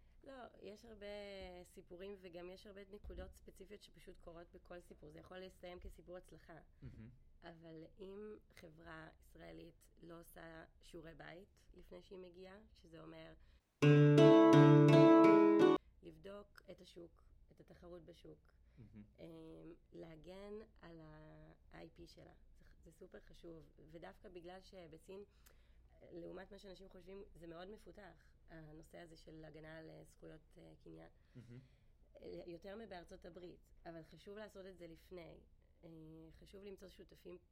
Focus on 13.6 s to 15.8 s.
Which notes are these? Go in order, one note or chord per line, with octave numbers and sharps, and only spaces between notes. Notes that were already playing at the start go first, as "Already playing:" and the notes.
D3
A3 E4
D3
A3 E4
G#3
D4 F#4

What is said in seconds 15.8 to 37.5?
לבדוק את השוק, את התחרות בשוק. אמ, להגן על ה-IP שלה. זה, סופר חשוב, ודווקא בגלל שבסין, לעומת מה שאנשים חושבים, זה מאוד מפותח, הנושא הזה של הגנה על אה, זכויות אה, קניין. יותר מבארצות הברית, אבל חשוב לעשות את זה לפני. אה, חשוב למצוא שותפים